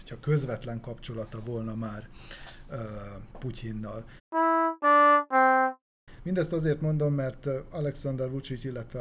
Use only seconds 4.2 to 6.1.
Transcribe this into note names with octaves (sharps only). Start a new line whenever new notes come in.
E4
D4
C4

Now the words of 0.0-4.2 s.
hogyha közvetlen kapcsolata volna már Putyinnal.